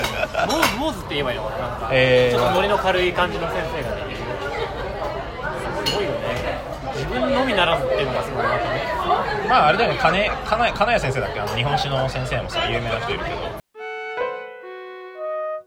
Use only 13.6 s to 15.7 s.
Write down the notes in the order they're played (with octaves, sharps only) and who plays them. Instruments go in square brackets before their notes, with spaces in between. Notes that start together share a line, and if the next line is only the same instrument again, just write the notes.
[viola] A4 F#5
[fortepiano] B4 C5
[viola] F#4
[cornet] D#5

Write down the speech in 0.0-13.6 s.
モーズモーズって言えばいいのかな。なんか、えー。ちょっとノリの軽い感じの先生がねすごいよね。自分のみならずっていうのがすごいなとねまああれだよね。金金金谷先生だっけ？あの日本史の先生もさ有名な人いるけど。